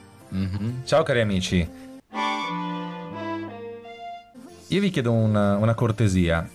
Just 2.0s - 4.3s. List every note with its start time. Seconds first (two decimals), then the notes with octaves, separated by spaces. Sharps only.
2.13 A3 D4 G4 B5 C#6 D6
2.46 F3 D4 B4
3.11 G#2 E4
3.50 A#3
3.84 F5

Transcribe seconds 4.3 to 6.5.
io vi chiedo una, una cortesia.